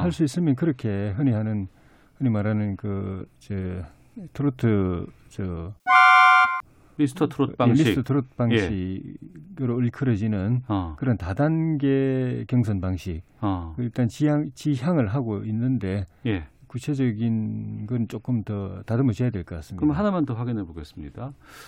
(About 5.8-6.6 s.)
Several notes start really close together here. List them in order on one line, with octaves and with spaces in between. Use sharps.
F#5 C6 D6 F6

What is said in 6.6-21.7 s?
미스터 트롯 방식. 미스터 트롯 방식으로 일컬어지는 어. 그런 다단계 경선 방식. 어. 일단 지향 지향을 하고 있는데 예. 구체적인 건 조금 더 다듬어져야 될 것 같습니다. 그럼 하나만 더 확인해 보겠습니다.